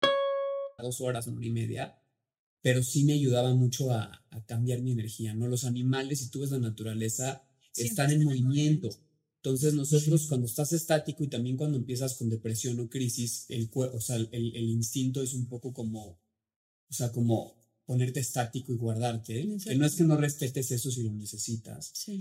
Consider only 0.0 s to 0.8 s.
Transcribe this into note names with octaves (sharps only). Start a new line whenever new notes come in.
C#5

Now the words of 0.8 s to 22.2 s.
dos horas, una hora y media, pero sí me ayudaba mucho a, cambiar mi energía, ¿no? Los animales, si tú ves la naturaleza, están en movimiento. Entonces nosotros cuando estás estático y también cuando empiezas con depresión o crisis, el, o sea, el, el instinto es un poco como, o sea, como ponerte estático y guardarte, que no es que no respetes eso si lo necesitas,